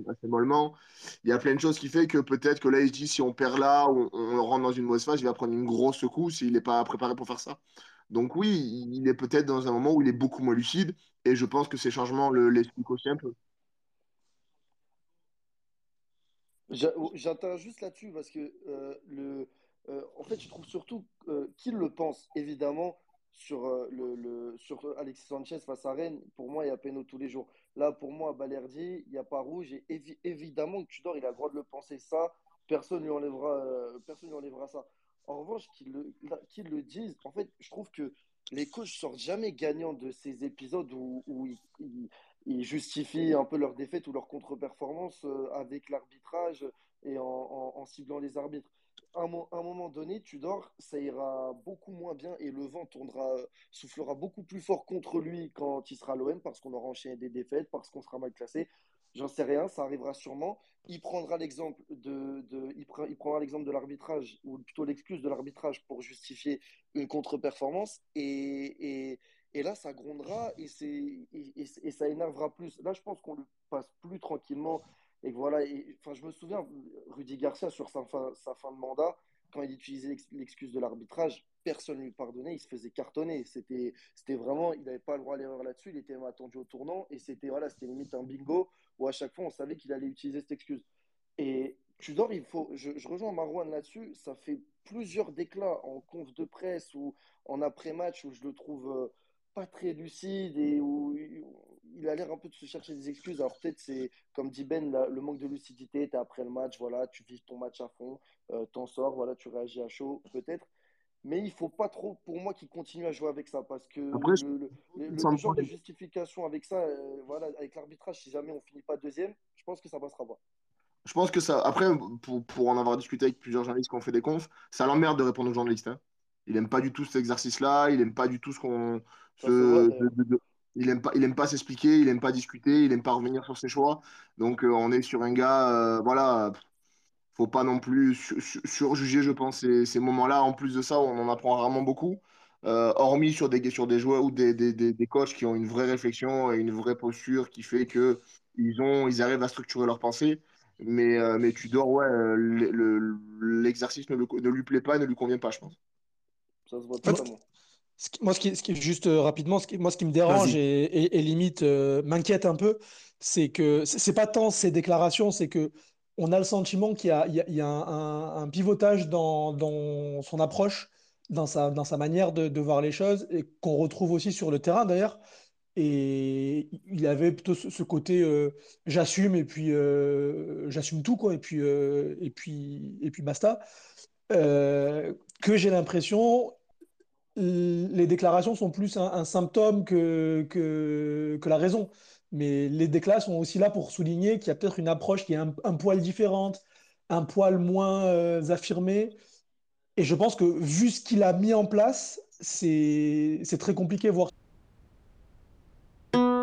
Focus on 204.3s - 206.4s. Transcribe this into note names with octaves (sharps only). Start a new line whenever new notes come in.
B3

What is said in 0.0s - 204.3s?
mollement. Il y a plein de choses qui fait que peut-être que là, il se dit si on perd là, on, on rentre dans une mauvaise phase, il va prendre une grosse secousse s'il n'est pas préparé pour faire ça. Donc oui, il est peut-être dans un moment où il est beaucoup moins lucide et je pense que ces changements l'expliquent aussi un peu. J'attends juste là-dessus parce que euh, le, euh, en fait, je trouve surtout euh, qu'il le pense, évidemment, sur, le, le, sur Alexis Sanchez face à Rennes. Pour moi, il y a peine tous les jours. Là, pour moi, à Balerdi, il n'y a pas rouge. Et évidemment que Tudor, il a le droit de le penser. Ça, personne ne lui, enlèvera, personne lui enlèvera ça. En revanche, qu'ils le, le disent, en fait, je trouve que les coachs sortent jamais gagnants de ces épisodes où, ils, justifient un peu leur défaite ou leur contre-performance euh, avec l'arbitrage et en, ciblant les arbitres. À un, moment donné, tu dors, ça ira beaucoup moins bien et le vent soufflera beaucoup plus fort contre lui quand il sera à l'OM parce qu'on aura enchaîné des défaites, parce qu'on sera mal classé. J'en sais rien, ça arrivera sûrement. Il prendra l'exemple de, l'arbitrage ou plutôt l'excuse de l'arbitrage pour justifier une contre-performance et, et et là, ça grondera et, ça énervera plus. Là, je pense qu'on le passe plus tranquillement. Et voilà. je me souviens, Rudy Garcia, sur sa fin, sa fin de mandat, quand il utilisait l'excuse de l'arbitrage, personne ne lui pardonnait, il se faisait cartonner. C'était vraiment, il n'avait pas le droit à l'erreur là-dessus, il était attendu au tournant. Et c'était voilà, limite un bingo où à chaque fois, on savait qu'il allait utiliser cette excuse. Et Tudor, il faut, je, rejoins Marouane là-dessus, ça fait plusieurs déclats en conf de presse ou en après-match où je le trouve. Euh, pas très lucide et où il a l'air un peu de se chercher des excuses. Alors peut-être c'est, comme dit Ben, le manque de lucidité, tu après le match, voilà, tu vis ton match à fond, euh, t'en sors, voilà, tu réagis à chaud, peut-être. Mais il faut pas trop, pour moi, qu'il continue à jouer avec ça, parce que le, genre de justification avec ça, euh, voilà, avec l'arbitrage, si jamais on finit pas deuxième, je pense que ça passera pas. Je pense que ça, après, pour, pour en avoir discuté avec plusieurs journalistes qui ont fait des confs, ça l'emmerde de répondre aux journalistes. Hein. Il aime pas du tout cet exercice-là, il aime pas du tout ce qu'on. il aime pas, il aime pas s'expliquer, il aime pas discuter, il aime pas revenir sur ses choix. Donc euh, on est sur un gars, euh, voilà, faut pas non plus surjuger, je pense, ces, ces moments-là. En plus de ça, on en apprend vraiment beaucoup. Euh, hormis sur des, sur des joueurs ou des, des, des, coachs qui ont une vraie réflexion et une vraie posture qui fait que ils, ont, ils arrivent à structurer leur pensée. Mais, mais tu dors, ouais, l'exercice ne, ne lui plaît pas, ne lui convient pas, je pense. Ça se voit totalement. Moi, ce qui, ce qui juste euh, rapidement, ce qui, moi, ce qui me dérange et, et, limite euh, m'inquiète un peu, c'est que c'est pas tant ces déclarations, c'est que on a le sentiment qu'il y a, un, pivotage dans, son approche, dans sa, manière de, voir les choses, et qu'on retrouve aussi sur le terrain d'ailleurs. Et il avait plutôt ce, côté euh, j'assume et puis j'assume tout quoi et puis et puis et puis basta. Euh, que j'ai l'impression les déclarations sont plus un, symptôme que, que, la raison. Mais les déclats sont aussi là pour souligner qu'il y a peut-être une approche qui est un, poil différente, un poil moins euh, affirmée. Et je pense que vu ce qu'il a mis en place, c'est très compliqué, voire